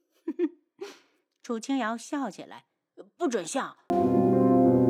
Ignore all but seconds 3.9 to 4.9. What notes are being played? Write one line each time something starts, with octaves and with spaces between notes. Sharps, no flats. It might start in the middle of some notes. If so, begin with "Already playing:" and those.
Already playing: G3 C4 F4
B2
G3
C4
F4
B2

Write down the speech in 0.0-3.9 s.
楚清瑶笑起来，不准笑！